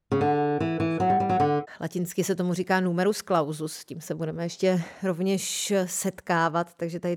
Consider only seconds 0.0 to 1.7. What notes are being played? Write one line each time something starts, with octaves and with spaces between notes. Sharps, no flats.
C#3
D3
E3
E3
F#3
G3
G3
F#3
D3